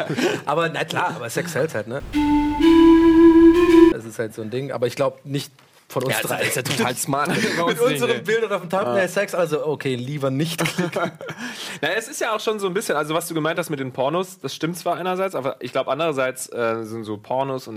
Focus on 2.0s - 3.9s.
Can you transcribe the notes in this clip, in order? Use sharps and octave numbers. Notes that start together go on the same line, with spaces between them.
D4
E4
F4
E4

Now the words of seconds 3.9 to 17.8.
Es ist halt so ein Ding. Aber ich glaube nicht von uns Ja, das drei. ist ja total smart. Mit unseren Bildern auf dem Thumbnail Sex, also okay, lieber nicht. Na, es ist ja auch schon so ein bisschen, also was du gemeint hast mit den Pornos, das stimmt zwar einerseits, aber ich glaube andererseits äh, sind so Pornos und